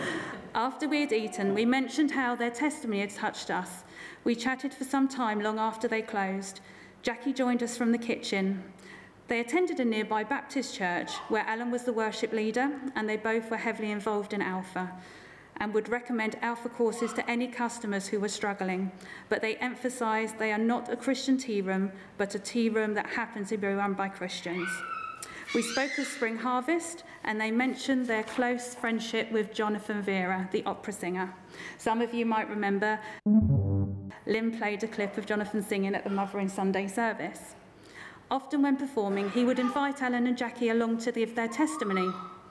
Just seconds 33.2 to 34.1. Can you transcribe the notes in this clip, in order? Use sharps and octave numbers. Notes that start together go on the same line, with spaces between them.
G#3
A3
F#2
C#3
G2